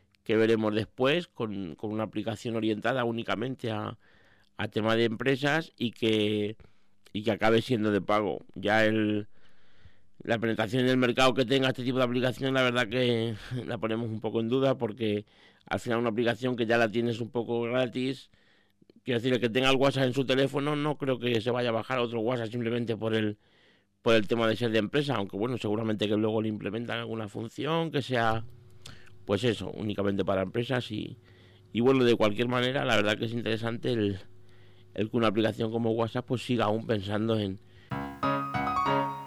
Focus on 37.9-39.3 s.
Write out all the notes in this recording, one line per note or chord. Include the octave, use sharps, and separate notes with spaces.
C#2
C#3 G#3 C#4 D#6
C#2 F#5
D#6
C#6
C#3 G#3 C#4 A#5